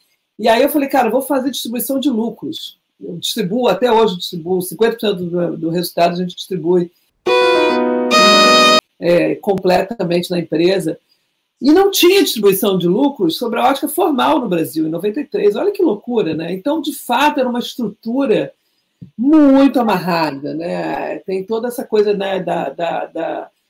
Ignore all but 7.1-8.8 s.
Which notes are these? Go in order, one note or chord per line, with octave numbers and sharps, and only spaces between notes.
F#4 B4
F4
D#4
B3
A#3 D#5
F#3
G#3
D4
B3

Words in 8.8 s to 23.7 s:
é, completamente na empresa. E não tinha distribuição de lucros sobre a ótica formal no Brasil, em 93. Olha que loucura, né? Então, de fato, era uma estrutura muito amarrada, né? Tem toda essa coisa né, da, da, da,